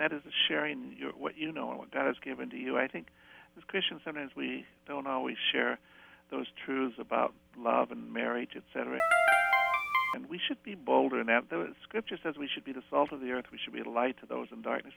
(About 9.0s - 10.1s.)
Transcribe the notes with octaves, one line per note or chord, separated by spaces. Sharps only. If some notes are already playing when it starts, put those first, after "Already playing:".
Already playing: E5
F5
G5
F5
C6
D6
C6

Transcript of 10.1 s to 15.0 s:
And we should be bolder in that. The Scripture says we should be the salt of the earth. We should be a light to those in darkness.